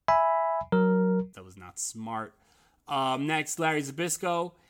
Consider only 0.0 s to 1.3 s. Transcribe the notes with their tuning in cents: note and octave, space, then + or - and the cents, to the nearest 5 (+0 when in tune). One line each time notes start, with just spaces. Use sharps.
E5 +0 G#5 +0 B5 +0
F#3 +0 A#4 +0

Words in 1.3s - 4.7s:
That was not smart. Um, next, Larry Zbyszko.